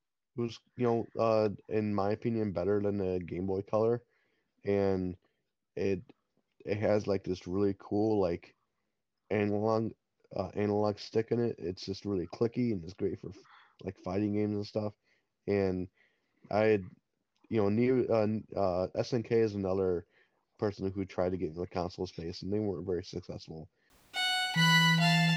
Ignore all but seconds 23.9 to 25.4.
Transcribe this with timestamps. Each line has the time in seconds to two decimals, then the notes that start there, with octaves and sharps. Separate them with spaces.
24.14 F#5
24.56 E3 B5 F#6
25.00 F5 A5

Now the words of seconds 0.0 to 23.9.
it was you know uh in my opinion better than the Game Boy Color, and it it has like this really cool like analog uh, analog stick in it. It's just really clicky and it's great for like fighting games and stuff. And I had you know Neo uh, uh, SNK is another person who tried to get in the console space and they weren't very successful.